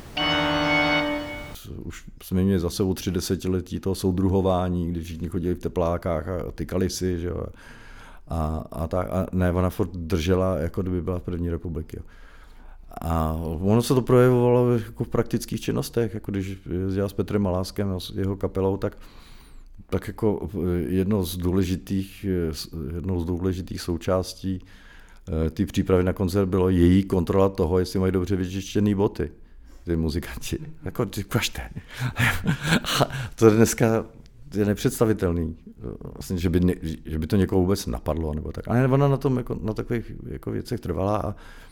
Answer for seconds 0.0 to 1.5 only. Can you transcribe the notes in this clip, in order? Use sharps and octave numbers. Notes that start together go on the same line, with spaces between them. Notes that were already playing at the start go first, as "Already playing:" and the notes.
E2 D#3 D4 F#5 C#6